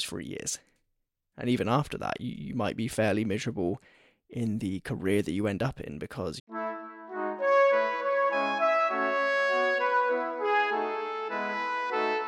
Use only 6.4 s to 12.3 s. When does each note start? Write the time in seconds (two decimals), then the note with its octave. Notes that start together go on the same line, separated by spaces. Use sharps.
6.50 A3 E4
7.11 G#3 D#4 F#4
7.40 C#5
7.70 A3 E4 B4
8.00 C#5
8.31 G#3 C#4 E4 G#5
8.60 E5
8.91 A3 C#4 F#4 C#5
9.50 B3 F#4
9.80 B4
10.11 B3 E4
10.41 G#4
10.70 A3 D#4 F#4 A4
11.30 G#3 B3 E4 B4
11.90 A3 D#4 F#4 A4